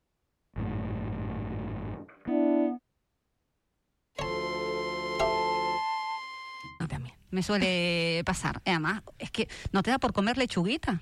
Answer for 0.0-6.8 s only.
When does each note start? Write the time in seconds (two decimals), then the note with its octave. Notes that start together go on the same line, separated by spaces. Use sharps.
0.56 G#1 F#2 A2
2.27 B3 D4 E4
4.19 D2 F3 A4 C#5 A5 C6
5.20 G4 E5 F5 A5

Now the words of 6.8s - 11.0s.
A mí también. Me suele pasar. Además, es que no te da por comer lechuguita.